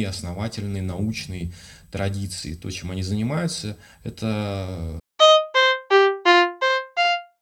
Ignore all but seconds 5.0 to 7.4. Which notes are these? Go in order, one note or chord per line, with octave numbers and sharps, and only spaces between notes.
D#5
C5
G4
F4
C5
F5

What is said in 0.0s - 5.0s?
основательной научной традиции. То, чем они занимаются, это,